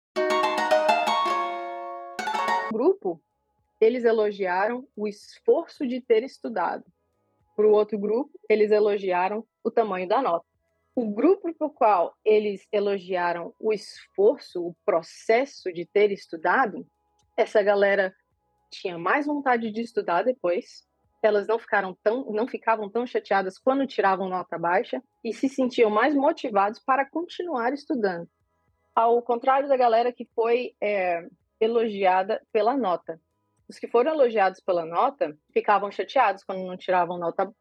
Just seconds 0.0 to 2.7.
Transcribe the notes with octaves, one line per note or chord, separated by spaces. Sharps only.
D#4 F#4
A#5 C#6
A5 C6
F#5 A#5
D#5 F#5
F5 A5
A#5 C#6
F4 A#4 C#5
F#5
A5
A4 C#5 F#5 A#5
F#5 A#5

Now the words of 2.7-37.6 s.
grupo, eles elogiaram o esforço de ter estudado. Para o outro grupo, eles elogiaram o tamanho da nota. O grupo para o qual eles elogiaram o esforço, o processo de ter estudado, essa galera tinha mais vontade de estudar depois. Elas não ficaram tão, não ficavam tão chateadas quando tiravam nota baixa e se sentiam mais motivados para continuar estudando. Ao contrário da galera que foi é, elogiada pela nota. Os que foram elogiados pela nota ficavam chateados quando não tiravam nota